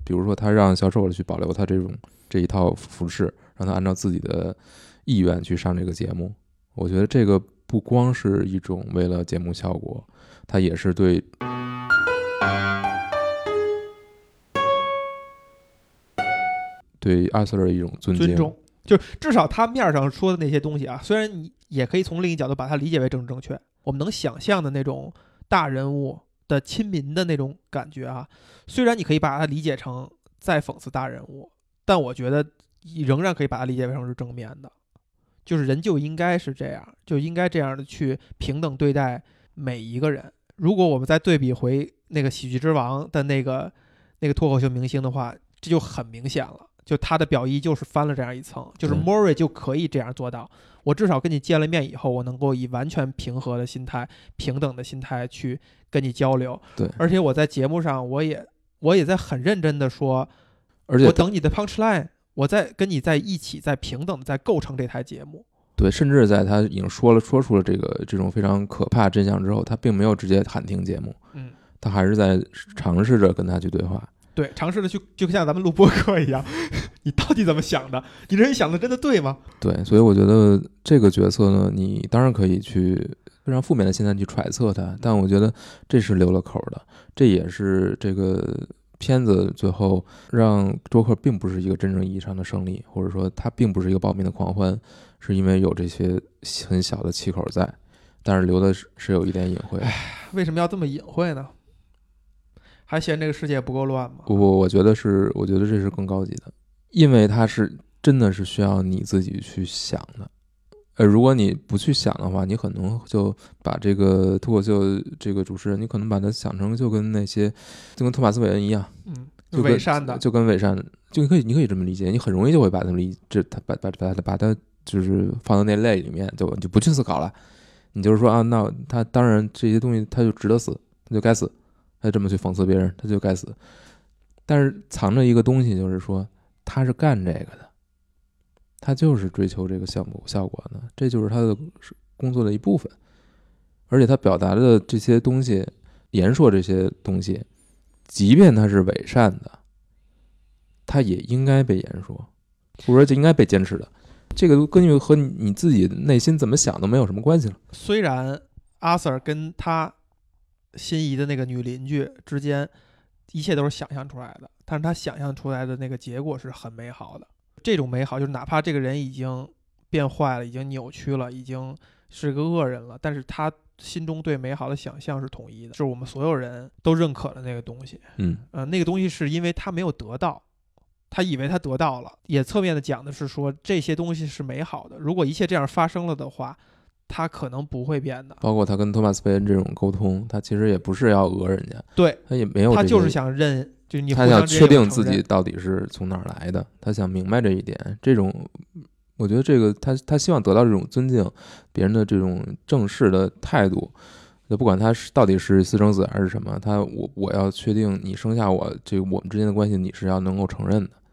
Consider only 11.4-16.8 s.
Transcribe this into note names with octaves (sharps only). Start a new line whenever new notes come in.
B2
F6
B4
G2
G5
D5
G#4
C#5
F#5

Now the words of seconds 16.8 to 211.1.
对阿瑟的一种尊敬。就至少他面上说的那些东西啊，虽然你也可以从另一角度把它理解为政治正确，我们能想象的那种大人物的亲民的那种感觉啊，虽然你可以把它理解成在讽刺大人物，但我觉得仍然可以把它理解为成是正面的，就是人就应该是这样，就应该这样的去平等对待每一个人。如果我们再对比回那个喜剧之王的那个那个脱口秀明星的话，这就很明显了。就他的表意就是翻了这样一层，就是 Mori 就可以这样做到。我至少跟你见了面以后，我能够以完全平和的心态、平等的心态去跟你交流。对，而且我在节目上，我也我也在很认真的说，而且我等你的 punch line，我在跟你在一起，在平等的在构成这台节目。对，甚至在他已经说了说出了这个这种非常可怕真相之后，他并没有直接喊停节目，嗯，他还是在尝试着跟他去对话。对，尝试着去，就像咱们录播客一样，你到底怎么想的？你这人想的真的对吗？对，所以我觉得这个角色呢，你当然可以去非常负面的心态去揣测他，但我觉得这是留了口的，这也是这个片子最后让卓克并不是一个真正意义上的胜利，或者说他并不是一个暴民的狂欢，是因为有这些很小的气口在，但是留的是是有一点隐晦。唉，为什么要这么隐晦呢？还嫌这个世界不够乱吗？不不，我觉得是，我觉得这是更高级的，因为它是真的是需要你自己去想的。呃，如果你不去想的话，你可能就把这个脱口秀这个主持人，你可能把他想成就跟那些，就跟托马斯韦恩一样，嗯，伪善的，就跟伪善，就你可以，你可以这么理解，你很容易就会把他们理，这他把把把他把他就是放到那类里面，就就不去思考了。你就是说啊，那他当然这些东西他就值得死，他就该死。他这么去讽刺别人，他就该死。但是藏着一个东西，就是说他是干这个的，他就是追求这个效果效果的，这就是他的工作的一部分。而且他表达的这些东西，言说这些东西，即便他是伪善的，他也应该被言说，或者说就应该被坚持的。这个根据和你自己内心怎么想都没有什么关系了。虽然 阿 Sir 跟他。心仪的那个女邻居之间，一切都是想象出来的，但是他想象出来的那个结果是很美好的。这种美好，就是哪怕这个人已经变坏了，已经扭曲了，已经是个恶人了，但是他心中对美好的想象是统一的，是我们所有人都认可的那个东西。嗯呃，那个东西是因为他没有得到，他以为他得到了，也侧面的讲的是说这些东西是美好的。如果一切这样发生了的话，他可能不会变的。包括他跟托马斯·贝恩这种沟通，他其实也不是要讹人家，对他也没有他就是想认，就你他想确定自己到底是从哪儿来的，他想明白这一点。这种，我觉得这个他他希望得到这种尊敬，别人的这种正式的态度。就不管他是到底是私生子还是什么，他我我要确定你生下我，这个我们之间的关系你是要能够承认的。